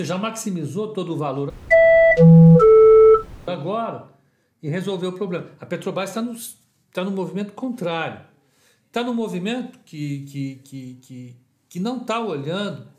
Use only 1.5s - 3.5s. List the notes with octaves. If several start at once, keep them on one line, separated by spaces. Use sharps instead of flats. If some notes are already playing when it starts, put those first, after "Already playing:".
E5
E3
A4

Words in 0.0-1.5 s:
já maximizou todo o valor